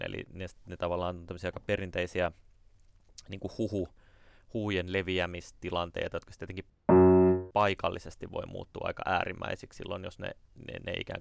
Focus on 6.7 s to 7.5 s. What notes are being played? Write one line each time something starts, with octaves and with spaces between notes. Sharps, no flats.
F#2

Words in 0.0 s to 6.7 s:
eli ne, ne tavallaan on tämmöisiä aika perinteisiä niin kuin huhu, huujen leviämistilanteita, jotka tietenkin